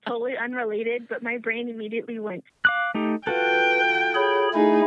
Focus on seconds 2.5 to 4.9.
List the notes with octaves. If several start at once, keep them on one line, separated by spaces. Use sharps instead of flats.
F5 D6 F#6
A3 D#4 G4
F4 F#4 A4 B4 G5
G#4 C#5 B5
A3 D#4 E4 G#4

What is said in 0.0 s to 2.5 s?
totally unrelated. But my brain immediately went